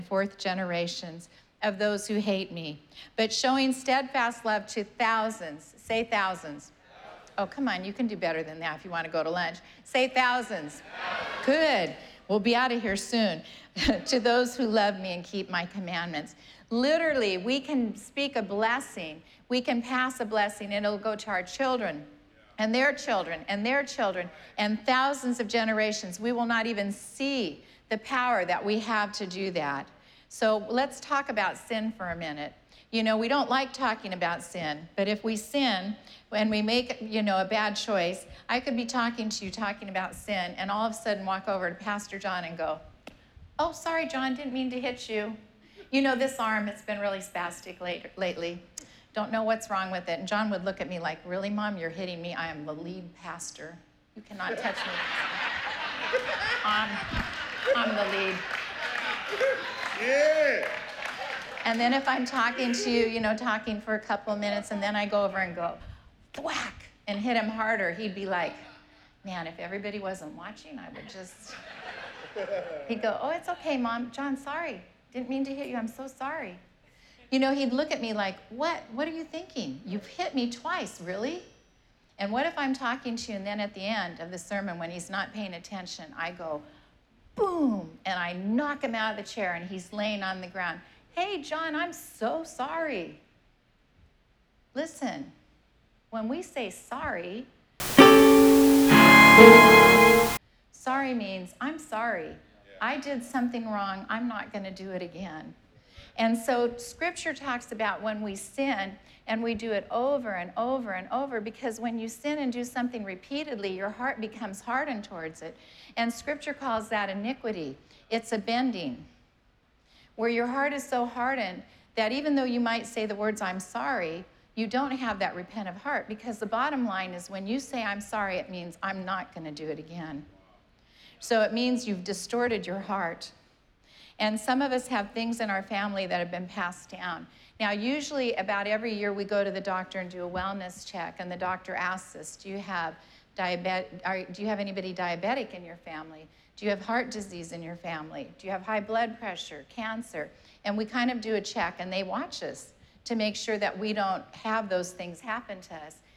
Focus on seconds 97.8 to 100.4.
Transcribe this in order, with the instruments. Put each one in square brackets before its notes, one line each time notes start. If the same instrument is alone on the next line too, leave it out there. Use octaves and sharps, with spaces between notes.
[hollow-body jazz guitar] C#4 G4 A4
[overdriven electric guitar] D2 A2 [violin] G#5 C6
[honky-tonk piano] A3 A#3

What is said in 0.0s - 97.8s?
fourth generations of those who hate me, but showing steadfast love to thousands. Say thousands. Oh, come on, you can do better than that if you want to go to lunch. Say thousands. Good We'll be out of here soon. to those who love me and keep my commandments. Literally, we can speak a blessing. We can pass a blessing, and it'll go to our children and their children and their children and thousands of generations. We will not even see the power that we have to do that. So let's talk about sin for a minute. You know, we don't like talking about sin, but if we sin and we make, you know, a bad choice, I could be talking to you talking about sin and all of a sudden walk over to Pastor John and go, "Oh, sorry, John, didn't mean to hit you. You know, this arm, it's been really spastic late, lately. Don't know what's wrong with it." And John would look at me like, "Really, Mom, you're hitting me. I am the lead pastor. You cannot touch me. I'm, I'm the lead." Yeah. And then if I'm talking to you, you know, talking for a couple of minutes, and then I go over and go, thwack, and hit him harder, he'd be like, man, if everybody wasn't watching, I would just. He'd go, oh, it's okay, mom. John, sorry. Didn't mean to hit you. I'm so sorry. You know, he'd look at me like, what? What are you thinking? You've hit me twice, really? And what if I'm talking to you, and then at the end of the sermon, when he's not paying attention, I go, boom, and I knock him out of the chair, and he's laying on the ground. Hey, John, I'm so sorry. Listen, when we say sorry,